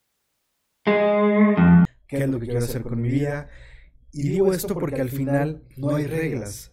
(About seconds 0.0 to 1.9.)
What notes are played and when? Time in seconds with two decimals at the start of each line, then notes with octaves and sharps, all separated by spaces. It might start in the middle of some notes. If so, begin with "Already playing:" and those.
0.87 G#3
1.57 F2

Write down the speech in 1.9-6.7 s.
qué es lo que quiero hacer con mi vida. Y digo esto porque al final no hay reglas.